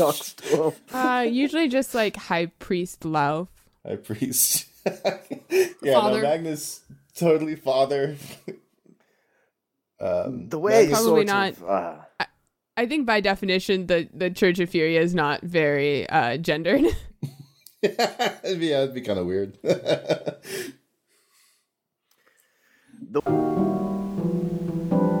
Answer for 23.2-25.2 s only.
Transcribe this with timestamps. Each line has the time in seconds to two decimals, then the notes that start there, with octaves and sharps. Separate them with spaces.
23.26 A#2 D#3 D#4 F#4 G4 F5
23.57 F#3 G3 E4
24.18 E3 F3
24.68 E3
24.91 F3 G3 C4 D4 B4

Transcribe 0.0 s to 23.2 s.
talks to him. uh, usually just like High Priest Lauf. High Priest. yeah, Father. no, Magnus totally father. um, The way you Probably sort not- of uh, I think by definition, the, the Church of Furia is not very uh, gendered. it'd be, yeah, it'd be kind of weird. The